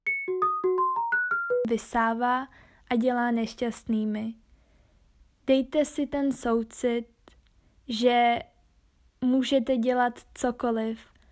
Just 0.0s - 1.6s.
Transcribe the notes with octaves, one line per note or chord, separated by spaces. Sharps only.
C#7
F#4
D#6
F#4
C6
A#5
F#6
F6
B4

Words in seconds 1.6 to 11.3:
vysává a dělá nešťastnými. Dejte si ten soucit, že můžete dělat cokoliv